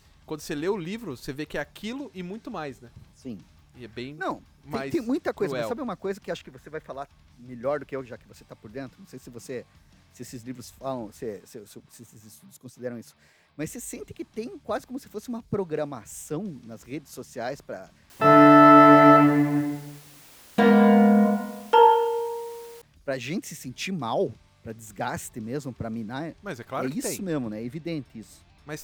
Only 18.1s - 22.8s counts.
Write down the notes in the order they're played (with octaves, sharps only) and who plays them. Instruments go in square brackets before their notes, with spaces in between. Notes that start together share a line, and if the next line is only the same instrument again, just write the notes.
[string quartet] D3 [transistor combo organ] A4 E5
[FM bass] G#3 [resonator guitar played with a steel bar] A#3 B3
[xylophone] A#4 A5 A#5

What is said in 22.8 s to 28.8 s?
pra gente se sentir mal, pra desgaste mesmo, pra minar. Mas é claro é que isso tem. mesmo, né? É evidente isso. Mas